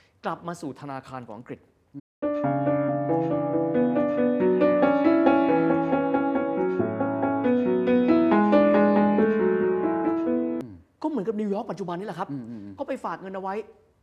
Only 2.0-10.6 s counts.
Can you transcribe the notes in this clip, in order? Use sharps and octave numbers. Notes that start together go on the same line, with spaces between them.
D4
C#3
D4
C#3
E3
D4
E3
B3
D4
B3
F#3
D4
C#4
E4
C#4
E3
C#4
C#4
C#4
C#4
F#3
A2
C#4
C#4
B3
F#3
B3
E4
G#3
D4
G#3
G#3
A3
F#3
F#3
E4
E4
B3